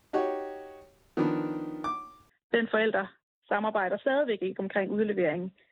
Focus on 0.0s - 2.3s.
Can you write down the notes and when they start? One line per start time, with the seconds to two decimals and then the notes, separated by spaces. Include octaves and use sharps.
0.13 D#4 F#4 G4 C#5
1.17 D#3 F3 B3 D4
1.84 D6